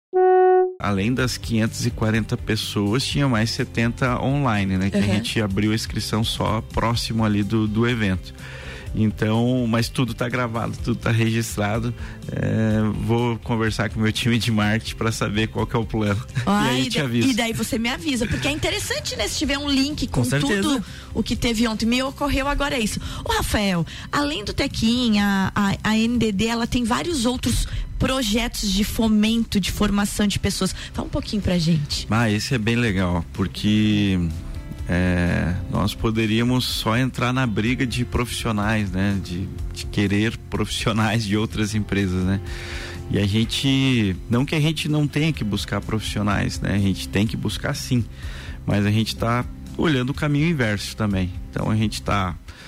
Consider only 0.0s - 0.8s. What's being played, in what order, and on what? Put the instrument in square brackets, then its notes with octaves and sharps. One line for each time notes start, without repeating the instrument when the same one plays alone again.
[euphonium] F#4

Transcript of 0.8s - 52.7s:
Além das 540 pessoas, tinha mais 70 online, né? Que uhum. a gente abriu a inscrição só próximo ali do, do evento. Então, mas tudo está gravado, tudo está registrado. É, vou conversar com o meu time de marketing para saber qual que é o plano. Ah, e aí e te aviso. E daí você me avisa, porque é interessante, né? Se tiver um link com, com tudo o que teve ontem. Me ocorreu agora isso. O Rafael, além do Tequim, a, a, a NDD, ela tem vários outros projetos de fomento, de formação de pessoas. Fala um pouquinho pra gente. Ah, esse é bem legal, porque é, nós poderíamos só entrar na briga de profissionais, né? De, de, querer profissionais de outras empresas, né? E a gente, não que a gente não tenha que buscar profissionais, né? A gente tem que buscar sim, mas a gente está olhando o caminho inverso também. Então a gente está